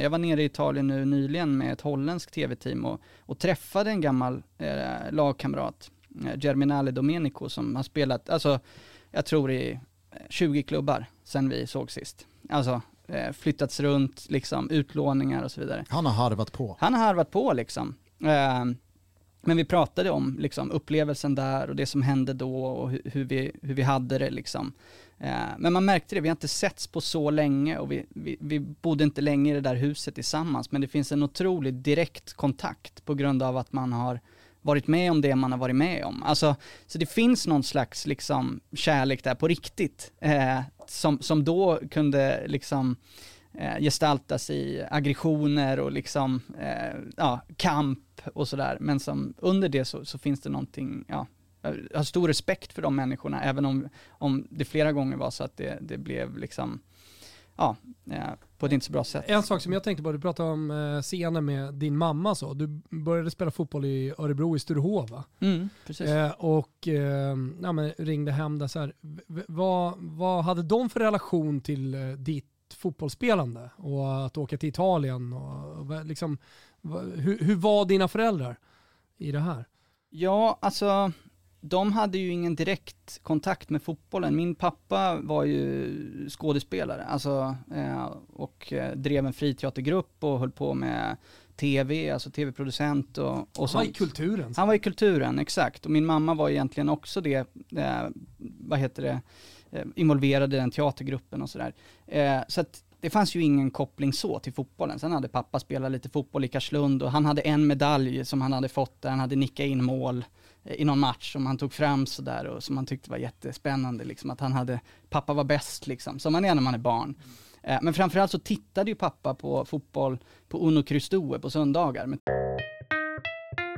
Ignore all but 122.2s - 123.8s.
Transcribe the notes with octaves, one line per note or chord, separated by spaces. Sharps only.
C2
D#5
D#4
E5
F4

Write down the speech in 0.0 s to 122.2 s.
Jag var nere i Italien nu nyligen med ett holländskt tv-team och, och träffade en gammal eh, lagkamrat, eh, Germinale Domenico, som har spelat, alltså jag tror i 20 klubbar sen vi såg sist. Alltså eh, flyttats runt, liksom utlåningar och så vidare. Han har harvat på. Han har harvat på liksom. Eh, men vi pratade om liksom, upplevelsen där och det som hände då och hur, hur vi, hur vi hade det liksom. Eh, men man märkte det, vi har inte setts på så länge och vi, vi, vi bodde inte länge i det där huset tillsammans. Men det finns en otrolig direkt kontakt på grund av att man har varit med om det man har varit med om. Alltså, så det finns någon slags liksom kärlek där på riktigt, eh, som, som då kunde liksom eh, gestaltas i aggressioner och liksom, eh, ja, kamp och sådär. Men som under det så, så finns det någonting, ja, jag har stor respekt för de människorna, även om, om det flera gånger var så att det, det blev liksom ja, på ett inte så bra sätt. En sak som jag tänkte på, du pratade om eh, scenen med din mamma så. Du började spela fotboll i Örebro i Sturehof va? Mm, precis. Eh, och eh, ja, men ringde hem där så här. Vad, vad hade de för relation till eh, ditt fotbollsspelande och att åka till Italien? Och, liksom, hur, hur var dina föräldrar i det här? Ja, alltså de hade ju ingen direkt kontakt med fotbollen. Min pappa var ju skådespelare, alltså, eh, och eh, drev en friteatergrupp och höll på med tv, alltså tv-producent och, och Han var i kulturen. Han var i kulturen, exakt. Och min mamma var egentligen också det, eh, vad heter det, involverad i den teatergruppen och sådär. Så att det fanns ju ingen koppling så till fotbollen. Sen hade pappa spelat lite fotboll i Karlslund och han hade en medalj som han hade fått där han hade nickat in mål i någon match som han tog fram sådär och som han tyckte var jättespännande liksom att han hade, pappa var bäst liksom, som man är när man är barn. Eh, men framförallt så tittade ju pappa på fotboll på Uno Cristue på söndagar med